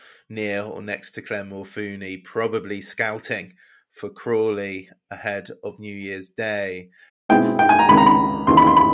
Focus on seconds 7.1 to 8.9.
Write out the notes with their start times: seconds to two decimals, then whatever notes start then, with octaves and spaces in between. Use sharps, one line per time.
7.29 B2 G#3 C4 E4 G5
7.59 G5
7.69 G#5
7.79 A#5
7.88 C#2 C3 D#3 B5
7.97 A#5
8.06 B5
8.47 D#2 C#3 E3 C6
8.57 B5
8.67 C6
8.76 B5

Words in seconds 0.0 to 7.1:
near or next to Clem Morfuni, probably scouting for Crawley ahead of New Year's Day.